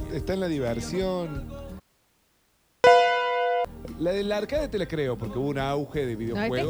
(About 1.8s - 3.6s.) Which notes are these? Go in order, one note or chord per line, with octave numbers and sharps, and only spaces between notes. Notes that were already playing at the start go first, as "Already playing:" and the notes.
B4 F5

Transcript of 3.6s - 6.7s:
La del arcade te la creo, porque hubo un auge de No, está videojuegos.